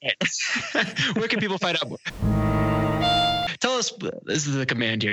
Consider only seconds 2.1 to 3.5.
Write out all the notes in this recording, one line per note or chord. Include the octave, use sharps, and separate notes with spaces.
A1 A2 D#3 G#3
F5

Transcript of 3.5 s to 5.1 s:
Tell us, this is the command here.